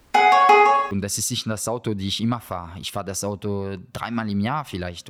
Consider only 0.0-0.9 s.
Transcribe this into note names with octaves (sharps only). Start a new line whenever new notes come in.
G#4 F#5
C#5
G#4
C#5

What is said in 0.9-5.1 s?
und das ist nicht das Auto, die ich immer fahre. Ich fahre das Auto dreimal im Jahr vielleicht